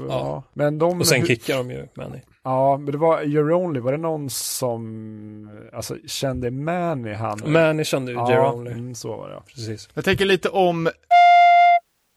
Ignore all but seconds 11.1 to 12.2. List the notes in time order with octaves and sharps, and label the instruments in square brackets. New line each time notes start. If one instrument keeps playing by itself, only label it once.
[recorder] F5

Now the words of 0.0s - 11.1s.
Ja. Ja. Men de... Och sen kickade de ju Manny. Ja, men det var Only, var det någon som alltså, kände Manny han? Manny kände ju Jerry ja, Only. mm, så var det. ja. Precis. Jag tänker lite om